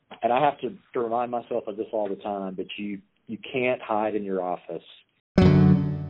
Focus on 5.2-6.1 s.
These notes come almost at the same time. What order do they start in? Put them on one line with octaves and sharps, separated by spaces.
F#3 F#2 D3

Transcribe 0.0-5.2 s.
And I have to, to remind myself of this all the time, but you, you can't hide in your office.